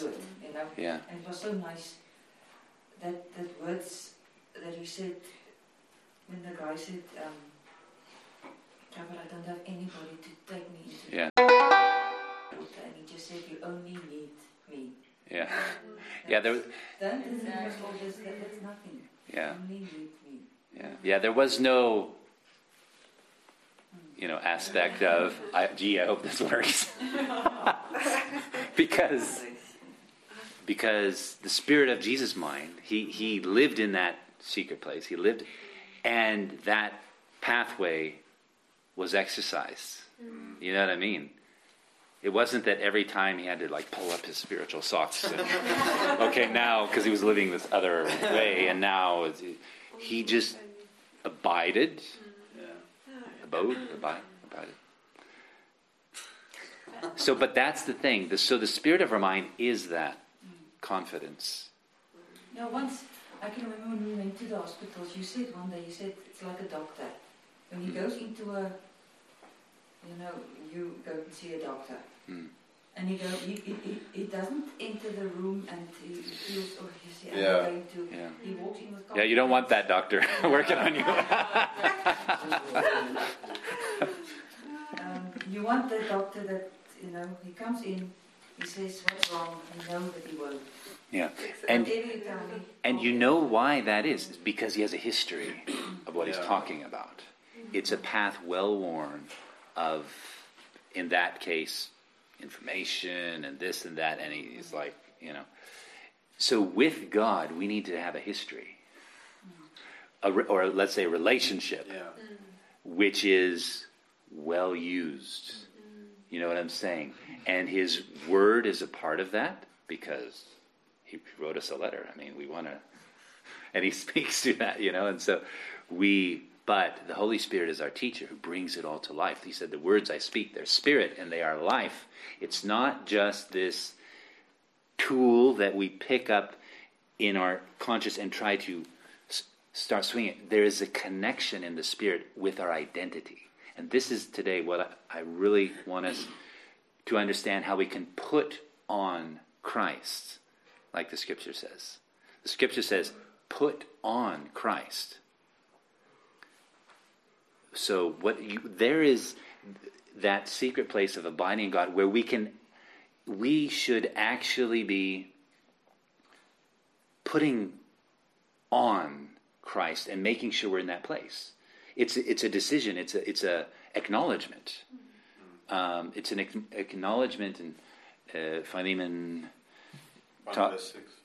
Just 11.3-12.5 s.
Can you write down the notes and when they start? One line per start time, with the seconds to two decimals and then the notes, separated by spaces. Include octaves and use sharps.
11.37 B3
11.49 B4
11.60 C#4
11.71 G4